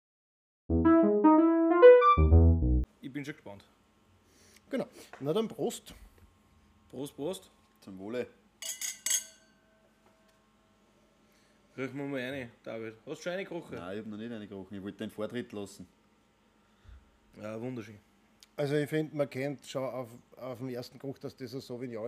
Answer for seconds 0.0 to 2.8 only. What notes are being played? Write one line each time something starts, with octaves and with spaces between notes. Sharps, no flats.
E2
E4
G#3
D#4
E4
F4
B4
D6
D#2
E2
B1